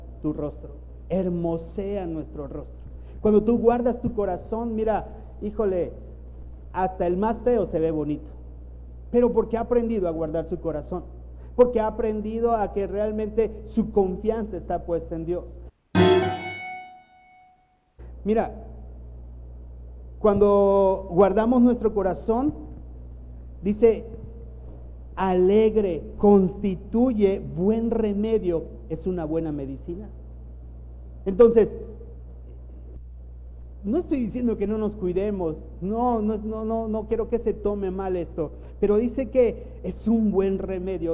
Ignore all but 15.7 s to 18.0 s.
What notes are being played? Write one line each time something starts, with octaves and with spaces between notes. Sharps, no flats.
D#4 F4 F#4 A4 E5
F#5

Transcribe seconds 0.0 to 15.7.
tu rostro hermosea nuestro rostro. Cuando tú guardas tu corazón, mira, híjole, hasta el más feo se ve bonito. Pero porque ha aprendido a guardar su corazón. Porque ha aprendido a que realmente su confianza está puesta en Dios.